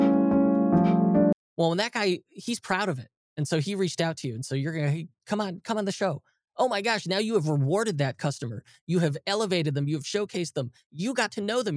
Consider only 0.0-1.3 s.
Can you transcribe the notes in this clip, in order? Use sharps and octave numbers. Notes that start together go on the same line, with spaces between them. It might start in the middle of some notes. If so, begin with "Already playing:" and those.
Already playing: E3 G3 A3 C#4 F4
C#4
F3
D4